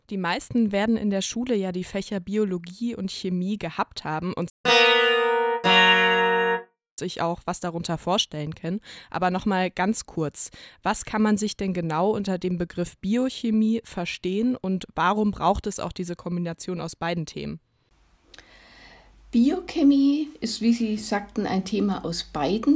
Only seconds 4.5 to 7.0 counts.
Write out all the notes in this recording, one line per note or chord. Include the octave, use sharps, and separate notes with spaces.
A#3 B3
F#3 A#3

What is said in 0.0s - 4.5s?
Die meisten werden in der Schule ja die Fächer Biologie und Chemie gehabt haben und